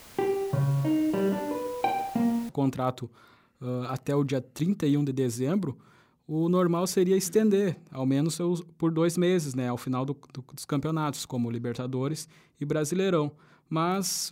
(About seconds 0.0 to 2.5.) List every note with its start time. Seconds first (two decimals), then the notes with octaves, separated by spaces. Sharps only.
0.19 G4
0.53 C#3
0.85 D#4
1.13 G3
1.32 D4
1.51 B4
1.84 G5
2.15 A#3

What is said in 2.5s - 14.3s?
o contrato uh, até o dia 31 de dezembro, o normal seria estender, ao menos por dois meses, né, ao final do, do, dos campeonatos, como Libertadores e Brasileirão. Mas